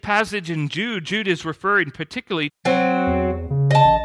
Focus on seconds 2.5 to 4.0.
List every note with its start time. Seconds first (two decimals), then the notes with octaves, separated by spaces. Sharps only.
2.65 F#3 C4
3.07 E2
3.50 C#3
3.71 D#5 A5
3.84 A1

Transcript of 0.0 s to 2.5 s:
passage in Jude, Jude is referring particularly